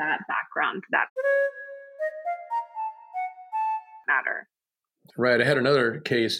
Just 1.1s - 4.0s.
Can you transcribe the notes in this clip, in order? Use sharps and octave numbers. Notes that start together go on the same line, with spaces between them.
C5
C#5
D#5
F5
A#5
A5
F#5
A5